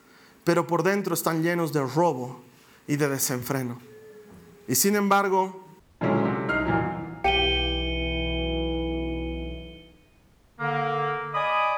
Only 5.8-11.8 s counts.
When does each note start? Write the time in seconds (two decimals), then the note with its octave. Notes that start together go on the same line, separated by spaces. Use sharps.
6.01 A#2 D3 F#3 G#3 C#4 E4
6.25 C3
6.48 C2 D#4 F6 C7
6.65 E2 A#2 E3 F#3
7.24 B1 E3 G4 C#7 D#7 G7
10.60 D3 A#3
11.35 D5 D#5 G#5 B5 D6 D#6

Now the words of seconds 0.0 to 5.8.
pero por dentro están llenos de robo y de desenfreno. Y sin embargo,